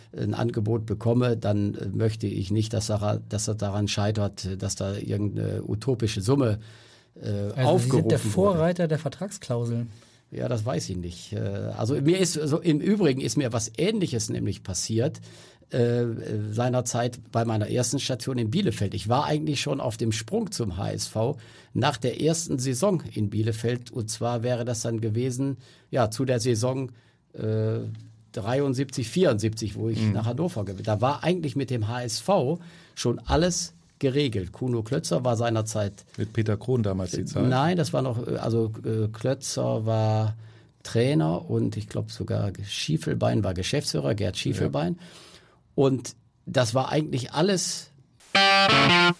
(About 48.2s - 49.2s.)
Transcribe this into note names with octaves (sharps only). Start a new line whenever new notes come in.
D5 G5
C#3 A3
F3